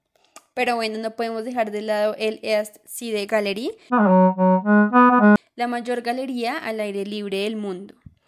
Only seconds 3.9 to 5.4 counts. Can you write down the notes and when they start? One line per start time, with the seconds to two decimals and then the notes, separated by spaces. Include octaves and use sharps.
3.92 B3
3.99 G#3
4.07 F#3
4.35 F#3
4.64 G#3
4.92 B3
5.11 B3
5.20 G#3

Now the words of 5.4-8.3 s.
la mayor galería al aire libre del mundo.